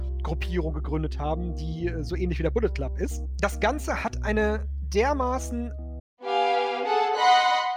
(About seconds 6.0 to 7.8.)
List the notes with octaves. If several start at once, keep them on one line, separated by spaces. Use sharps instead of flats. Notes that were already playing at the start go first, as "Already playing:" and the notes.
B3 G4 F5 G#5
G#4 A4 F#5 A5
D#5 F#5 B5 C6 F#6 B6